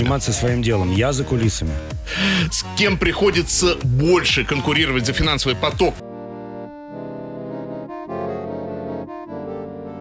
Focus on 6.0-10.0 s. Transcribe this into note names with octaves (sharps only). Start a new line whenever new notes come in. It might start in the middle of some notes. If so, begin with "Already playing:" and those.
Already playing: A#2 G3 A#3
D4
D4
C3 E3 G#3
C#4 D#4
C#4 D#4
D#4 F4
F#2 C#3 F3 A3 C#4 F4 G4
F#4 G#4
C#4 D#4
D4
C#4 D#4
D#4 F4
F#2 D3 G3 A#3 D4 E4
G4 A4
A4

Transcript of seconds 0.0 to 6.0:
заниматься своим делом. Я за кулисами. С кем приходится больше конкурировать за финансовый поток?